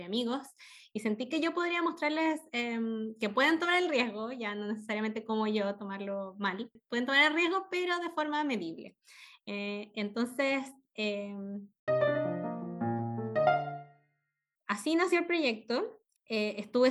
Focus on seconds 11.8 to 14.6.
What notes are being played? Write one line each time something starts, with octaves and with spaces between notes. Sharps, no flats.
C3 D#5
D5
D4
D#5
F3
A#3
F3
A#2
A#2
A3
D3 D#5
F5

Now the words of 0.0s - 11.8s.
amigos, y sentí que yo podría mostrarles em, que pueden tomar el riesgo, ya no necesariamente como yo tomarlo mal, pueden tomar el riesgo, pero de forma medible. Eh, entonces, em,